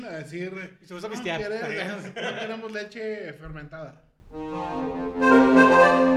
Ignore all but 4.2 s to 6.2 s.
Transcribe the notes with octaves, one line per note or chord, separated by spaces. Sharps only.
D#3
F3
F2
F2
F2
C5
C3 A#4
F2
C5
F3 C5
D5
F2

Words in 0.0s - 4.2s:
a decir... Y se puso a "No pistear". quieres- No queremos leche fermentada.